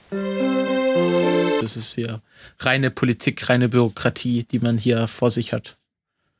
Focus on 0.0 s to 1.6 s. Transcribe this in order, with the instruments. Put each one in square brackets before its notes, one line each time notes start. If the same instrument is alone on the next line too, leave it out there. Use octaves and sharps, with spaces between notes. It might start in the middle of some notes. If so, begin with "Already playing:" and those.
[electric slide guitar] G3 [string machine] C5
[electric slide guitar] C4
C4
[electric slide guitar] F3 [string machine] A4
[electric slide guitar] D4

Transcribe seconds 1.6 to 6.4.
Es ist hier reine Politik, reine Bürokratie, die man hier vor sich hat.